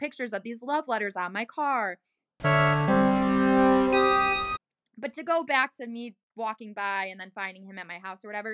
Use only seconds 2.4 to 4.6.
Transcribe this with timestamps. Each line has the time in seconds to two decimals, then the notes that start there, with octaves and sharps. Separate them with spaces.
2.44 D3 C#5 E5 F6
2.88 G3 C4
3.93 G4 D#6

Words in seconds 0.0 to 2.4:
pictures of these love letters on my car.